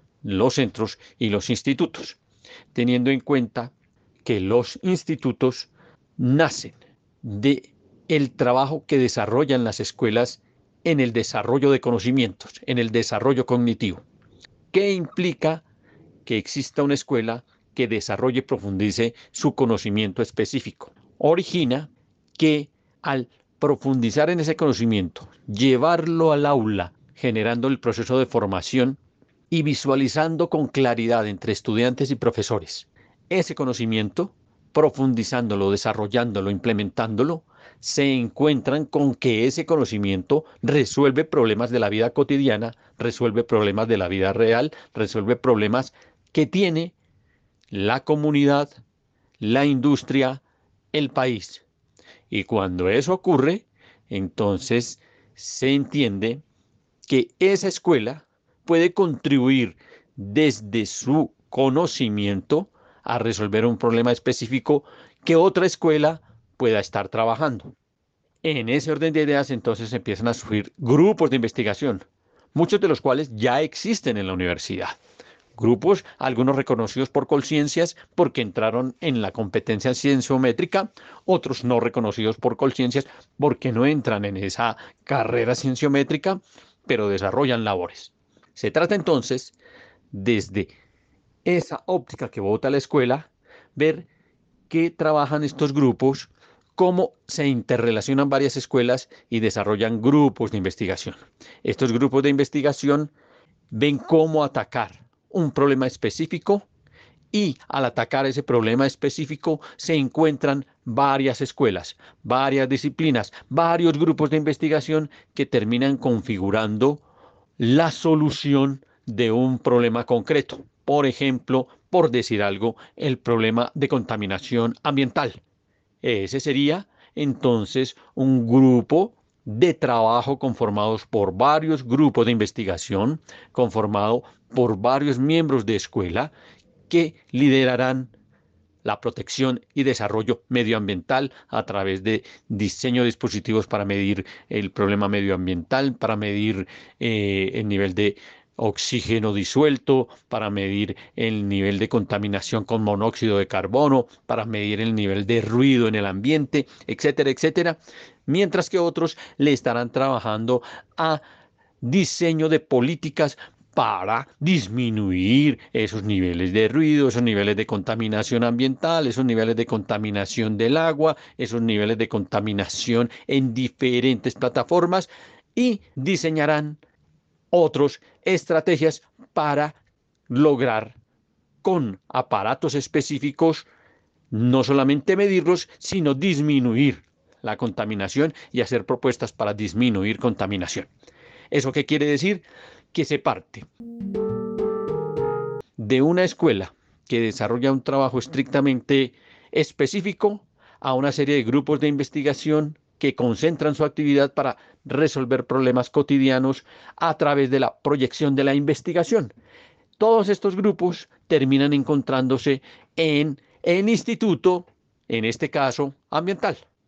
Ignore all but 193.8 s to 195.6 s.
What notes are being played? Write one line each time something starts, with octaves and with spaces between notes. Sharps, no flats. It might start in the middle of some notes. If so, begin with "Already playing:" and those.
Already playing: A#3
G3
G4 A4
A#2
G#3 G4 A4
D#3 G#4 A#4
C3 G#4 A#4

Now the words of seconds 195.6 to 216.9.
de una escuela que desarrolla un trabajo estrictamente específico a una serie de grupos de investigación que concentran su actividad para resolver problemas cotidianos a través de la proyección de la investigación. Todos estos grupos terminan encontrándose en el instituto, en este caso ambiental.